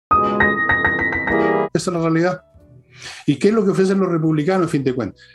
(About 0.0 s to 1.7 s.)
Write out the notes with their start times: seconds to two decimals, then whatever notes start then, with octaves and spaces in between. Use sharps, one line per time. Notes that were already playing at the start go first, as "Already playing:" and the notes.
0.11 C#2 B2 G#3 D#6
0.40 A#6
0.69 A#6
0.85 A#6
0.99 B6
1.12 B6
1.27 E3 G3 A#3 E4 G#4 A#6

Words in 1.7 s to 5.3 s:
Esa es la realidad. ¿Y qué es lo que ofrecen los republicanos, en fin de cuentas?